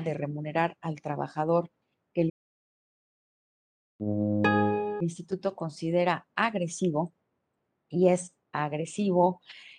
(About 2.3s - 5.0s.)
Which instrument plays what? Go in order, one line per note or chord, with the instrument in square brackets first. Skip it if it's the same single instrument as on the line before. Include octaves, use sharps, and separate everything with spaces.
[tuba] G#2
[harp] G#4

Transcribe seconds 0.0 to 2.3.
de remunerar al trabajador que el